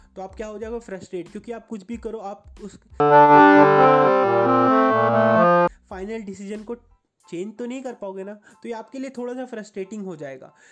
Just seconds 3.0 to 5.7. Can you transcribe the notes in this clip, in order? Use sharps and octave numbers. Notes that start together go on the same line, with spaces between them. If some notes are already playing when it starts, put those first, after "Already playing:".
Already playing: D3
D4
G3
D3
C4
G3
A#2
C4
A3
A#2
A3
F3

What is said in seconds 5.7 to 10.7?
फाइनल डिसीज़न को चेंज तो नहीं कर पाओगे ना तो ये आपके लिए थोड़ा सा फ्रस्ट्रेटिंग हो जाएगा।